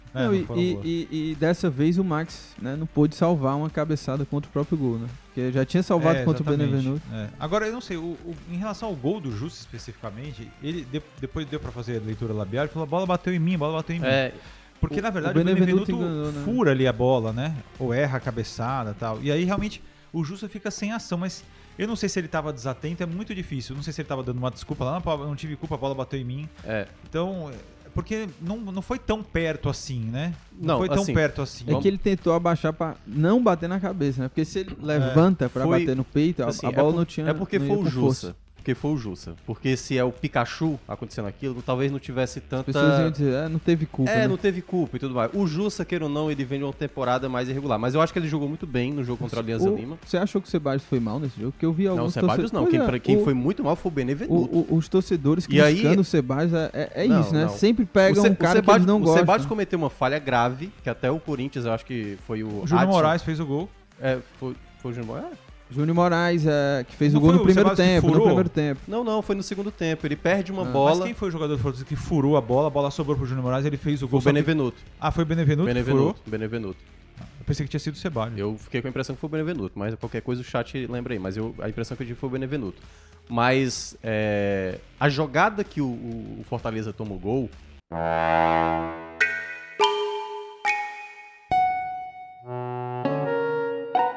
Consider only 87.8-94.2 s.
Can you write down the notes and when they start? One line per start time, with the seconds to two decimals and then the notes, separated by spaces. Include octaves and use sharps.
87.92 E2
89.21 F#6 G6 A#6 B6 C#7 D#7
89.80 G#4 A5 B5 G7
90.65 G#5 A#6 C#7 D#7
91.52 F#5
92.42 B2
93.05 D3 C#4
93.26 A#4
93.95 B4 F#5 G5 A#5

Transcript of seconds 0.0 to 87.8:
É, Não, não e, foram e- e- e dessa vez o Max né, não pôde salvar uma cabeçada contra o próprio gol, né? Porque já tinha salvado É, contra o. Benevenuto. É. Agora, eu não sei, o- o- em relação ao gol do Justo especificamente, ele de- depois deu pra fazer a leitura labial e falou: a bola bateu em mim, a bola bateu em mim. É, Porque o- na o verdade o Benevenuto Benevenuto, enganou, né? fura ali a bola, né? Ou erra a cabeçada e tal. E aí realmente o Justo fica sem ação, mas eu não sei se ele tava desatento, é muito difícil. Eu não sei se ele tava dando uma desculpa lá, não, não tive culpa, a bola bateu em mim. é. Então, é, porque não, não foi tão perto assim, né? Não, foi tão assim, perto assim. É que ele tentou abaixar pra não bater na cabeça, né? Porque se É, ele levanta pra foi- bater no peito, a, Assim, a é bola por- não tinha. É porque não foi o com Jussa. Porque foi o Jussa. Porque se é o Pikachu acontecendo aquilo, talvez não tivesse As tanta. pessoas iam dizer, é, não teve culpa. É, né? não teve culpa e tudo mais. O Jussa, queira ou não, ele vem de uma temporada mais irregular. Mas eu acho que ele jogou muito bem no jogo contra a Alianza O- Lima. Você achou que o Sebadios foi mal nesse jogo? Porque eu vi Não, o alguns Sebadios não. Quem, Pois é, pra- quem o- foi muito mal foi o Benevenuto. o- o- os torcedores E aí- criticando o Sebadios é, é- é Não, isso, né? não. Sempre pegam Se- um cara que eles não o gostam. Sebadios cometeu uma falha grave, que até o Corinthians, eu acho que foi o. O Júnior. Moraes fez o gol. É, foi, foi o Júnior Moraes? Júnior Moraes, é, que fez Não o gol foi no o primeiro que tempo. No primeiro tempo. Não, não, foi no segundo tempo. Ele perde uma Ah. Mas bola. quem foi o jogador do Fortaleza que furou a bola? A bola sobrou pro Júnior Moraes, ele fez o Foi gol. o só que- Benevenuto. Ah, foi o Benevenuto, que furou? Benevenuto. Benevenuto. Eu pensei que tinha sido o Ceballos. Eu fiquei com a impressão que foi o Benevenuto, mas qualquer coisa o chat lembra aí. Mas eu, a impressão que eu tive foi o Benevenuto. Mas é, a jogada que o, o- o Fortaleza toma o gol